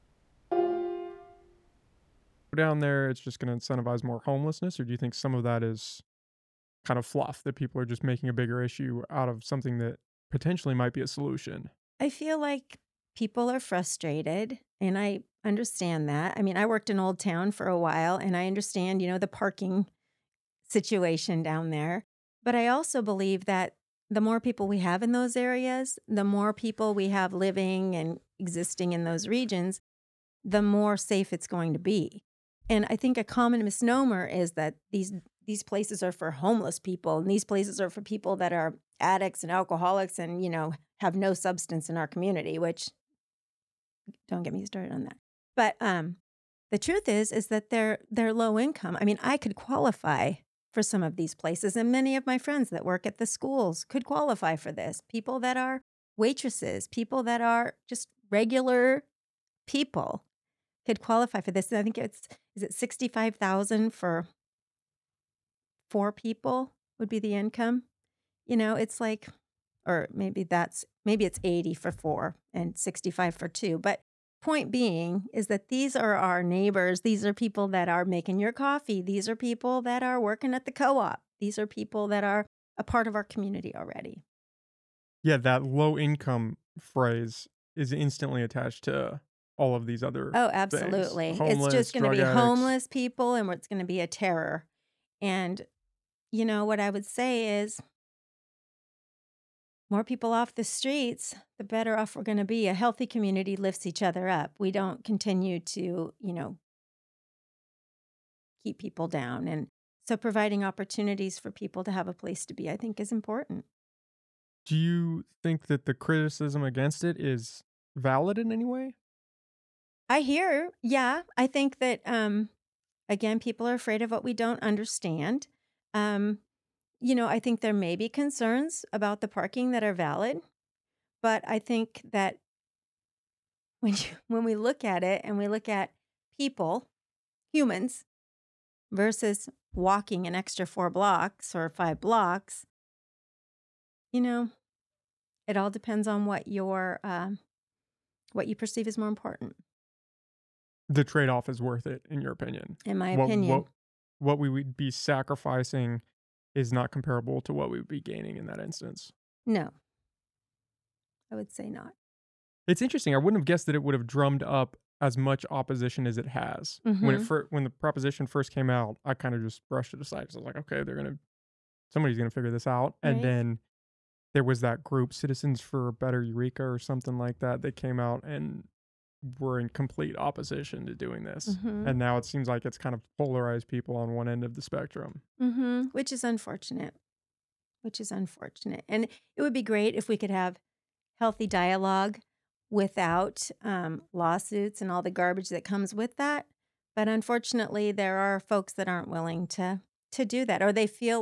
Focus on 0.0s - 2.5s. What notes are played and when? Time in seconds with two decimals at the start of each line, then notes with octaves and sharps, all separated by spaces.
0.51 F4 G4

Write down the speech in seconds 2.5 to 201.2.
down there, it's just going to incentivize more homelessness or do you think some of that is kind of fluff that people are just making a bigger issue out of something that potentially might be a solution? I feel like people are frustrated and I understand that. I mean, I worked in Old Town for a while and I understand, you know, the parking situation down there. But I also believe that the more people we have in those areas, the more people we have living and existing in those regions, the more safe it's going to be. And I think a common misnomer is that these these places are for homeless people and these places are for people that are addicts and alcoholics and you know have no substance in our community which don't get me started on that. But um the truth is is that they're they're low income. I mean i could qualify for some of these places and many of my friends that work at the schools could qualify for this. People that are waitresses people that are just regular people could qualify for this. And i think it's is it 65000 for four people would be the income? You know it's like or maybe that's maybe it's 80 for four and 65 for two. But point being is that these are our neighbors. These are people that are making your coffee. These are people that are working at the co-op. These are people that are a part of our community already. Yeah, that low income phrase is instantly attached to all of these other oh absolutely. It's just going to be addicts. homeless people and it's going to be a terror. And you know what i would say is more people off the streets, the better off we're going to be. A healthy community lifts each other up. We don't continue to, you know, keep people down. And so providing opportunities for people to have a place to be, I think, is important. Do you think that the criticism against it is valid in any way? I hear, yeah. I think that, um, again, people are afraid of what we don't understand. Um, you know, I think there may be concerns about the parking that are valid, but I think that when you, when we look at it and we look at people, humans, versus walking an extra four blocks or five blocks, you know, it all depends on what your uh, what you perceive as more important. The trade off is worth it, in your opinion. In my what, opinion, what, what we would be sacrificing is not comparable to what we would be gaining in that instance. no, I would say not. It's interesting. I wouldn't have guessed that it would have drummed up as much opposition as it has. When it Mhm. fir- when the proposition first came out, I kind of just brushed it aside. 'cause I was like, okay, they're gonna somebody's gonna figure this out. And Right. then there was that group, Citizens for a Better Eureka or something like that, that came out and were in complete opposition to doing this. Mhm. And now it seems like it's kind of polarized people on one end of the spectrum. hmm Which is unfortunate. Which is unfortunate. And it would be great if we could have healthy dialogue without um, lawsuits and all the garbage that comes with that. But unfortunately, there are folks that aren't willing to to do that, or they feel